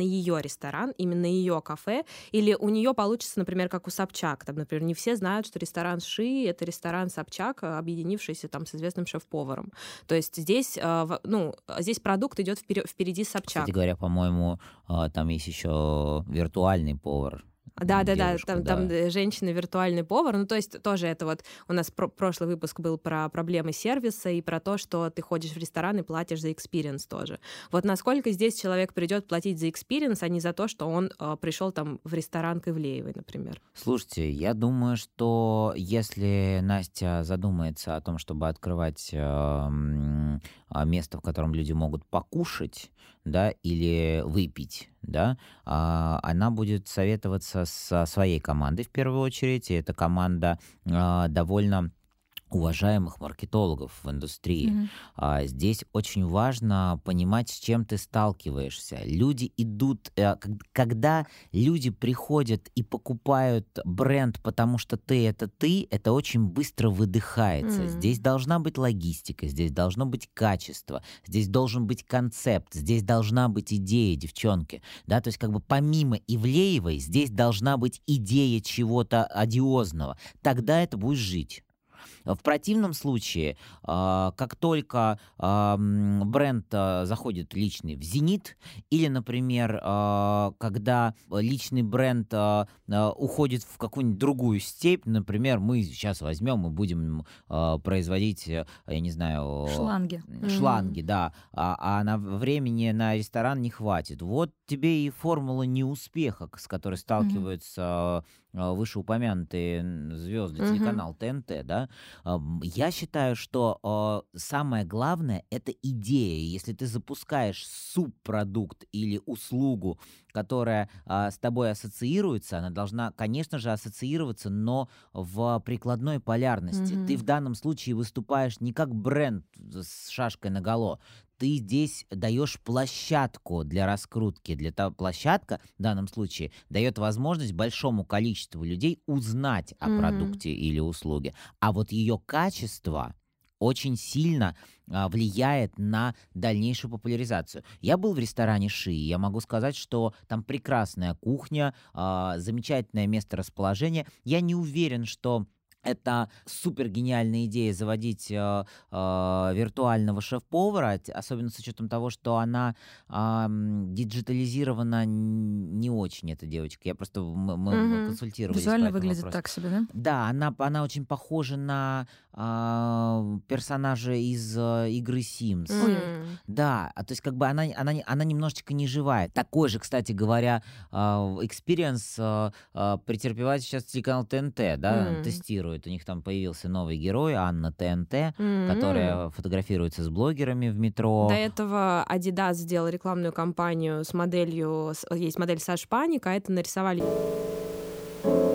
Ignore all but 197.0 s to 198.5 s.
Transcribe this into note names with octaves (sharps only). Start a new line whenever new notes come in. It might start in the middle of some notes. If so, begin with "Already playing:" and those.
Already playing: F#2 C#3 E3 A3 D5
F#2 D3 F3 A3 C4 C#5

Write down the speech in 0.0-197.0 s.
ее ресторан, именно ее кафе, или у нее получится, например, как у Собчак, там, например, не все знают, что ресторан Ши— это ресторан Собчак, объединившийся там с известным шеф-поваром. То есть здесь, э, ну, здесь продукт идет впереди Собчак. Кстати говоря, по-моему, э, там есть еще виртуальный повар, да, да, да, там, да. там женщина виртуальный повар. Ну, то есть тоже это вот у нас про прошлый выпуск был про проблемы сервиса и про то, что ты ходишь в ресторан и платишь за experience тоже. Вот насколько здесь человек придет платить за experience, а не за то, что он э, пришел там в ресторан к Ивлеевой, например. Слушайте, я думаю, что если Настя задумается о том, чтобы открывать э, место, в котором люди могут покушать, да, или выпить, да, а, она будет советоваться со своей командой в первую очередь, и эта команда а, довольно уважаемых маркетологов в индустрии. Mm-hmm. А, здесь очень важно понимать, с чем ты сталкиваешься. Люди идут, э, когда люди приходят и покупают бренд, потому что ты это ты, это очень быстро выдыхается. Mm-hmm. Здесь должна быть логистика, здесь должно быть качество, здесь должен быть концепт, здесь должна быть идея, девчонки. Да, то есть как бы помимо Ивлеевой здесь должна быть идея чего-то одиозного. Тогда это будет жить. В противном случае, а, как только а, бренд а, заходит личный в «Зенит», или, например, когда личный бренд уходит в какую-нибудь другую степь, например, мы сейчас возьмем и будем производить, я не знаю... Шланги. Шланги, mm-hmm. да. А, а на времени на ресторан не хватит. Вот тебе и формула неуспеха, с которой сталкиваются mm-hmm. вышеупомянутые звезды mm-hmm. телеканал ТНТ, да. Я считаю, что самое главное это идея. Если ты запускаешь субпродукт или услугу, которая с тобой ассоциируется, она должна, конечно же, ассоциироваться, но в прикладной полярности. Mm-hmm. Ты в данном случае выступаешь не как бренд с шашкой наголо, ты здесь даешь площадку для раскрутки. Для того площадка в данном случае дает возможность большому количеству людей узнать о mm-hmm. продукте или услуге. А вот ее качество очень сильно а, влияет на дальнейшую популяризацию. Я был в ресторане Ши, я могу сказать, что там прекрасная кухня, а, замечательное место расположения. Я не уверен, что это супер гениальная идея заводить э, э, виртуального шеф-повара, особенно с учетом того, что она э, диджитализирована не очень, эта девочка. Я просто мы, мы угу. консультировались. Визуально выглядит вопросу. так себе, да? Да, она, она очень похожа на э, персонажа из э, игры Sims. Mm. Да, а то есть как бы она, она, она немножечко не живая. Такой же, кстати говоря, experience э, э, претерпевает сейчас телеканал ТНТ, да, mm. тестирует фотографируют. У них там появился новый герой, Анна ТНТ, mm-hmm. которая фотографируется с блогерами в метро. До этого Adidas сделал рекламную кампанию с моделью, есть модель Саша Паника, а это нарисовали